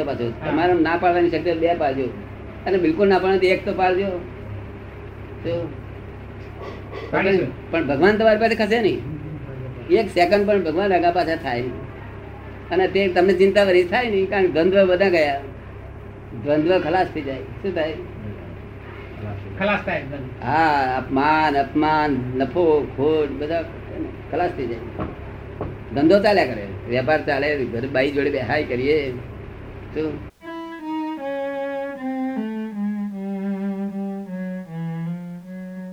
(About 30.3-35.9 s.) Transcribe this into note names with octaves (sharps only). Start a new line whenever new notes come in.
E4
D#4
C#4
C4
A3
G#3
G3
G3
F#3
E3
F3
F#3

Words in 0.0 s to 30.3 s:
પાછો. તમારે ના પાડવાની શક્તિ બે પાડજો. અને બિલકુલ ના પાડે એક તો પાડજો. તો. પણ ભગવાન તમારી પાસે ખસે નહીં. એક સેકન્ડ પણ ભગવાન આગા પાછા થાય અને તે તમને ચિંતા વરી થાય નહીં કારણ દ્વંદ્વ બધા ગયા. દ્વંદ્વ ખલાસ થઈ જાય. શું થાય. હા અપમાન અપમાન નફો ખોટ બધા ખલાસ થઈ જાય. ધંધો ચાલ્યા કરે. વેપાર ચાલે ઘર બાઈ જોડે બેહાય કરીએ. શું?